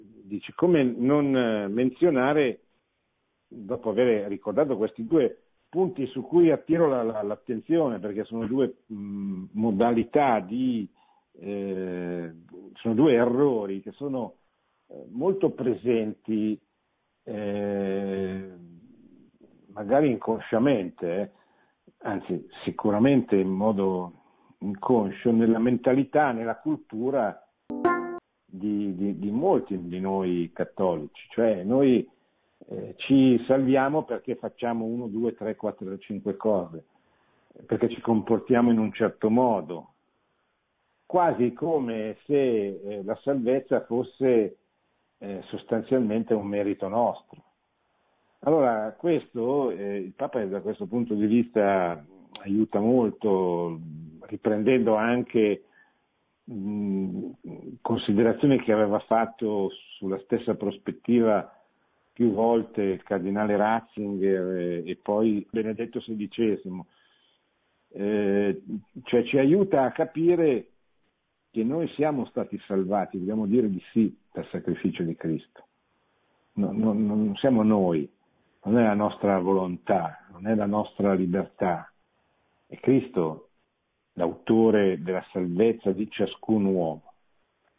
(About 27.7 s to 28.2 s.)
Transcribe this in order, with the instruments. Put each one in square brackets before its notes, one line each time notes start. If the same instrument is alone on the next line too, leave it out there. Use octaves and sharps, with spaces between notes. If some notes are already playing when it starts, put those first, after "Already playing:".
Already playing: [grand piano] B3 D4 G#4
[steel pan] F4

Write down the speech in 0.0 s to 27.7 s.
dice come non menzionare, dopo aver ricordato questi due punti su cui attiro la, la, l'attenzione, perché sono due mh, modalità di, eh, sono due errori che sono eh, molto presenti, eh, magari inconsciamente, eh, anzi sicuramente in modo inconscio, nella mentalità, nella cultura